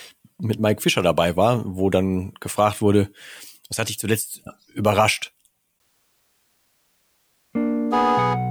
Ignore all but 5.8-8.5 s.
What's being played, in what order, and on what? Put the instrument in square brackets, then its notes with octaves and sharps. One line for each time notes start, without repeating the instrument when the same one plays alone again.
[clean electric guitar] A#3 D4
[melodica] B3 G#4
[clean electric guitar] B1 F#5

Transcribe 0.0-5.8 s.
mit Mike Fischer dabei war, wo dann gefragt wurde, was hat dich zuletzt überrascht?